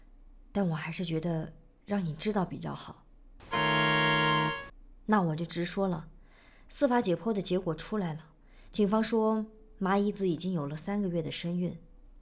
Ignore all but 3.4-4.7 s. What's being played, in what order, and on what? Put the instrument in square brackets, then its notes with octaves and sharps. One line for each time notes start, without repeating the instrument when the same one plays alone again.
[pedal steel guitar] D#3 A3 F4 [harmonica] A#4 C6 [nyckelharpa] C#5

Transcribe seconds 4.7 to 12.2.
那我就直说了，司法解剖的结果出来了，警方说麻衣子已经有了三个月的身孕，